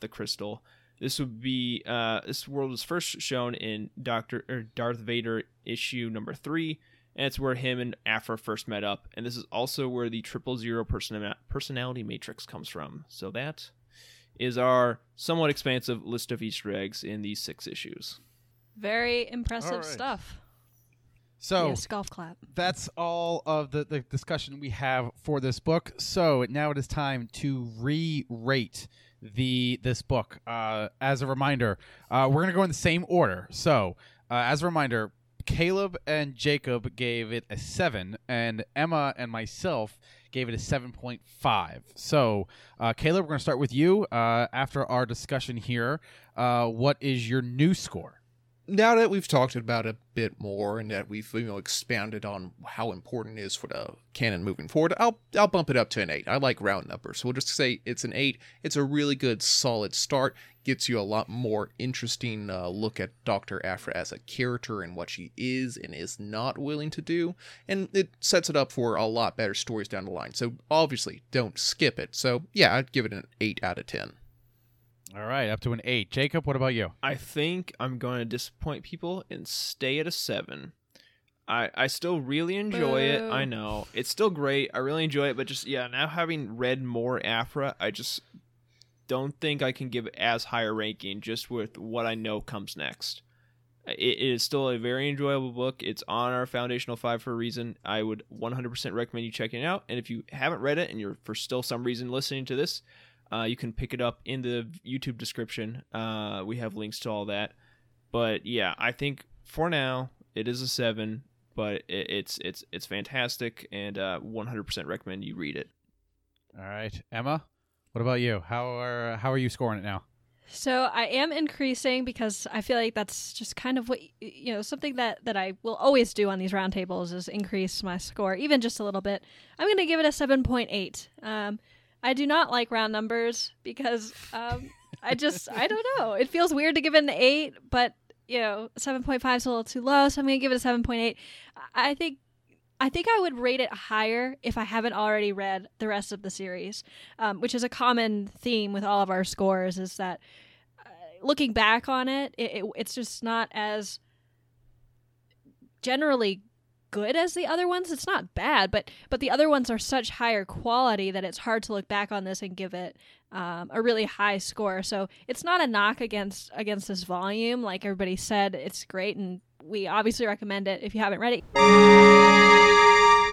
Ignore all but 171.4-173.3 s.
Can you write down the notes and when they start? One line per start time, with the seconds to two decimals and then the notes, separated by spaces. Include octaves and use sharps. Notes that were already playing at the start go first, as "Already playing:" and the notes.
171.56 C#3 F#3 G3 G#4 A#5 D6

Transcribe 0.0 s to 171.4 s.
the crystal. This would be uh, this world was first shown in Doctor or Darth Vader issue number three, and it's where him and Aphra first met up. And this is also where the triple zero person- personality matrix comes from. So that is our somewhat expansive list of Easter eggs in these six issues. Very impressive All right. stuff. So yes, golf clap. that's all of the, the discussion we have for this book. So now it is time to re-rate the this book. Uh, as a reminder, uh, we're gonna go in the same order. So uh, as a reminder, Caleb and Jacob gave it a seven, and Emma and myself gave it a seven point five. So uh, Caleb, we're gonna start with you. Uh, after our discussion here, uh, what is your new score? now that we've talked about a bit more and that we've you know expanded on how important it is for the canon moving forward, I'll I'll bump it up to an eight. I like round numbers, so we'll just say it's an eight. It's a really good, solid start. Gets you a lot more interesting uh, look at Doctor Aphra as a character and what she is and is not willing to do, and it sets it up for a lot better stories down the line. So obviously, don't skip it. So yeah, I'd give it an eight out of ten. All right, up to an eight. Jacob, what about you? I think I'm going to disappoint people and stay at a seven. I I still really enjoy it. I know it's still great. I really enjoy it, but just yeah, now having read more Aphra, I just don't think I can give as high a ranking just with what I know comes next. It, it is still a very enjoyable book. It's on our foundational five for a reason. I would 100% recommend you checking it out. And if you haven't read it and you're for still some reason listening to this, uh, you can pick it up in the YouTube description. Uh, we have links to all that. But yeah, I think for now it is a seven, but it, it's it's it's fantastic, and uh, 100% recommend you read it. All right, Emma, what about you? How are how are you scoring it now? So I am increasing because I feel like that's just kind of what you know something that that I will always do on these roundtables is increase my score even just a little bit. I'm going to give it a seven point eight. Um, I do not like round numbers because um, I just I don't know. It feels weird to give it an eight, but you know seven point five is a little too low, so I'm going to give it a seven point eight. I think I think I would rate it higher if I haven't already read the rest of the series, um, which is a common theme with all of our scores. Is that uh, looking back on it, it, it, it's just not as generally good as the other ones. It's not bad, but but the other ones are such higher quality that it's hard to look back on this and give it um, a really high score. So it's not a knock against against this volume. Like everybody said, it's great, and we obviously recommend it if you haven't read it